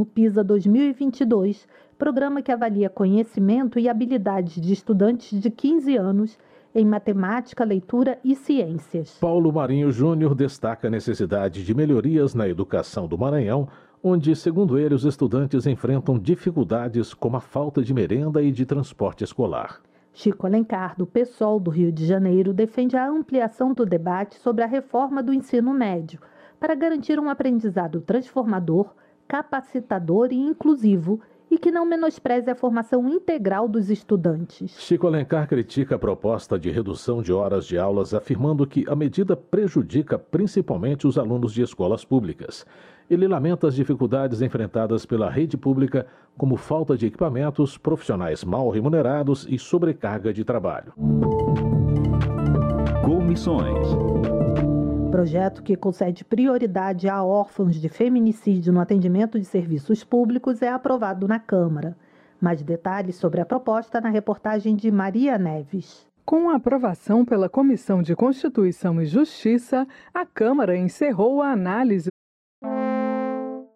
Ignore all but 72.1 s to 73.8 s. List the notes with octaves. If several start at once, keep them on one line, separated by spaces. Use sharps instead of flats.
A3 C4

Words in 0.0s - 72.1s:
PISA 2022, programa que avalia conhecimento e habilidades de estudantes de 15 anos em matemática, leitura e ciências. Paulo Marinho Júnior destaca a necessidade de melhorias na educação do Maranhão, onde, segundo ele, os estudantes enfrentam dificuldades como a falta de merenda e de transporte escolar. Chico Alencar, do PSOL do Rio de Janeiro, defende a ampliação do debate sobre a reforma do ensino médio para garantir um aprendizado transformador, capacitador e inclusivo e que não menospreze a formação integral dos estudantes. Chico Alencar critica a proposta de redução de horas de aulas, afirmando que a medida prejudica principalmente os alunos de escolas públicas. Ele lamenta as dificuldades enfrentadas pela rede pública, como falta de equipamentos, profissionais mal remunerados e sobrecarga de trabalho. Comissões. Projeto que concede prioridade a órfãos de feminicídio no atendimento de serviços públicos é aprovado na Câmara. Mais detalhes sobre a proposta na reportagem de Maria Neves. Com a aprovação pela Comissão de Constituição e Justiça, a Câmara encerrou a análise